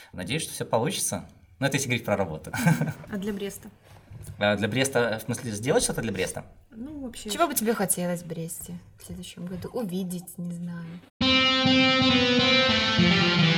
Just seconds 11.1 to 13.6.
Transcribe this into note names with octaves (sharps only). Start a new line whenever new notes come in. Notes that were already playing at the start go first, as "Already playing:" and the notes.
C4
C4
C4
B3
C4
A3
F3
G3
F3
F3
E3